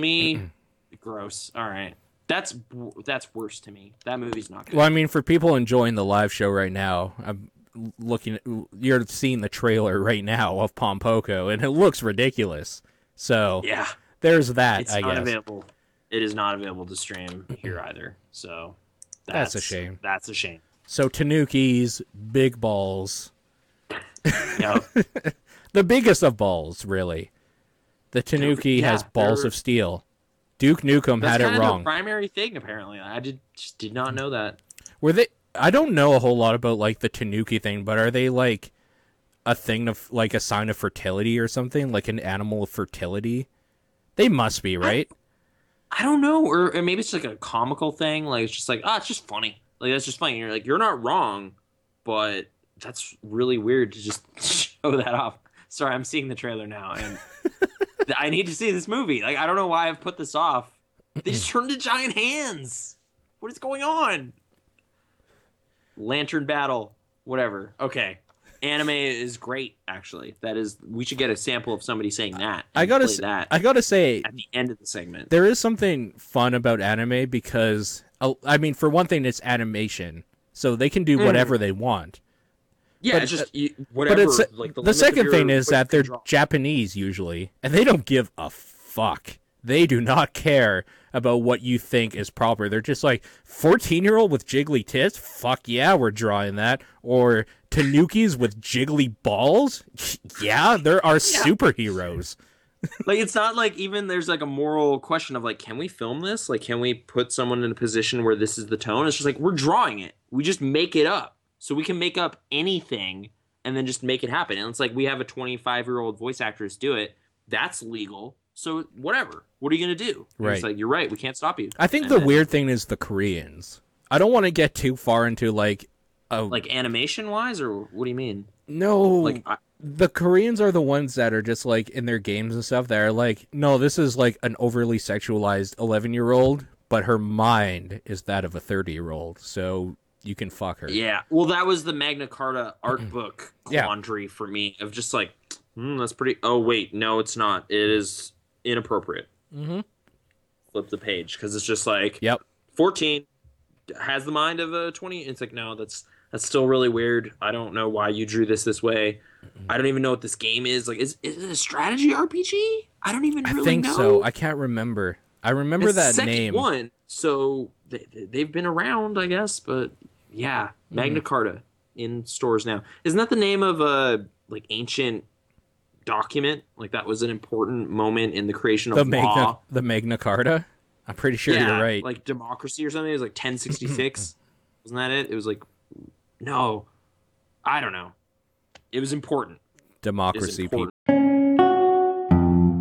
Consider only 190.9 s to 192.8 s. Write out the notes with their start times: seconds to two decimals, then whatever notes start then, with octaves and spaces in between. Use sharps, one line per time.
191.09 C#4
191.59 F#4
192.31 F2